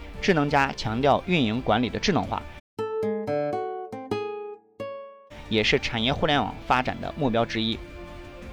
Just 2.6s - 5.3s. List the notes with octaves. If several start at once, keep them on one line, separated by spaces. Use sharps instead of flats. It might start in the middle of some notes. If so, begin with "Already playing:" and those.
A4
G#3
D3
F#4
C4
G#4
C#5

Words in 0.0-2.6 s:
智能加强调运营管理的智能化，